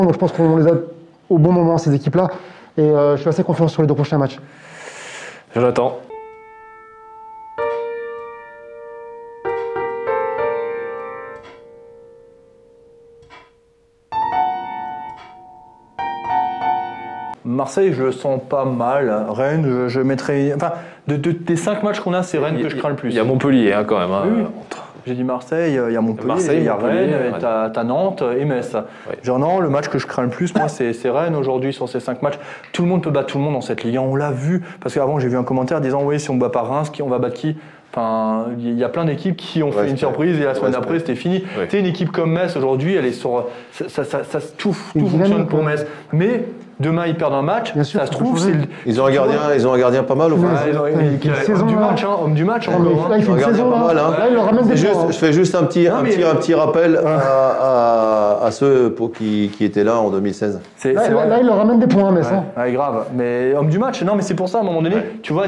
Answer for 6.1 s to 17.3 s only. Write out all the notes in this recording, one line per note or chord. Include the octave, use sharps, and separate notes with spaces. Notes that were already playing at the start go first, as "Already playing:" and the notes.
Already playing: A4
A#4 D5
G4 A#4
G4 A#4
A4 C5
A#4 D5
A5
A#5
F#5 A5
G5 A#5
A#5
F#5 A5
F#5 A5